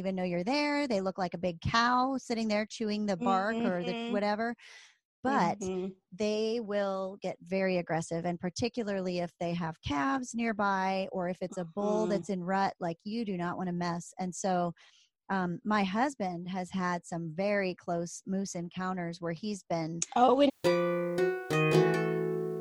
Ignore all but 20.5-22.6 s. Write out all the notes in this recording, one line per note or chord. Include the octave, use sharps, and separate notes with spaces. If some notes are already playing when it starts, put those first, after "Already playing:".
F3 B4 D6
F#4
D#3 D#5
E3 A3 F#4
A4